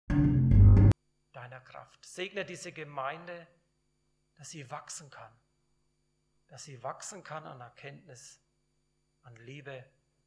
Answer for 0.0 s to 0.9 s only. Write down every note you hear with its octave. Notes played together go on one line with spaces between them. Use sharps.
D3
F1
G1 E2
G#1 C#3